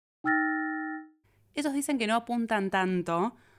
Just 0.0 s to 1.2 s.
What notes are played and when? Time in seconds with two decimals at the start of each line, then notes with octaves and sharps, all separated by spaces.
0.24 D#4 G5 E6 F6 A6 A#6